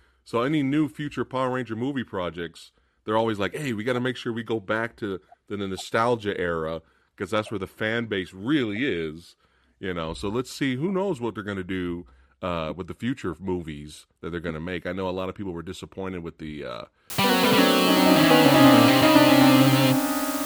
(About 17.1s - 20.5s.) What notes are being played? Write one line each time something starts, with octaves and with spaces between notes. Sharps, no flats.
G3
B3
F#3 A#3 C4
G3 A3 B3
G3
F#3 C4 D4
C#4 D#4
C4 D4
C#4 D#4
D#3 C#4 D#4
E3
D#3 B3 C#4
C#3 C4 D4
C#4 D#4
C3
C4 D4
A#2
C3
C#3 D#4
C3 D4
C#4
C4 D4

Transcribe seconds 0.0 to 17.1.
So any new future power ranger movie projects they're always like hey we got to make sure we go back to the nostalgia era because that's where the fan base really is you know? So let's see who knows what they're going to do uh, with the future movies that they're going to make. I know a lot of people were disappointed with the uh,